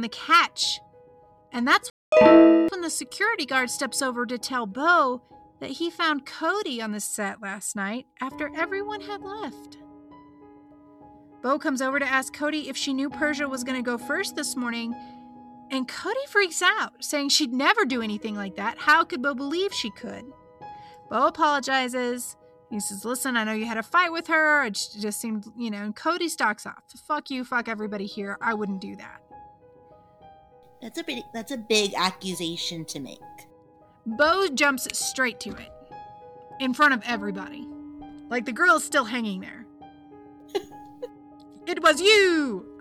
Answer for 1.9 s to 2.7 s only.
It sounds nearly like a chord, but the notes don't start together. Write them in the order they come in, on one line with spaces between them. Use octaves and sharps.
D#5 B4 A3 E4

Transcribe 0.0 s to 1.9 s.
the catch. And that's